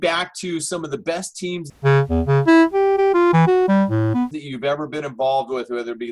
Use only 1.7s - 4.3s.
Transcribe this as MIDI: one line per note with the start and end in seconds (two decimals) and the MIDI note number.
1.84 2.00 49
2.10 2.21 40
2.26 2.40 49
2.47 2.63 64
2.73 2.95 67
2.98 3.14 67
3.14 3.30 65
3.33 3.43 52
3.47 3.65 66
3.68 3.84 55
3.90 4.12 45
4.14 4.24 59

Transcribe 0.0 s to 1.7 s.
back to some of the best teams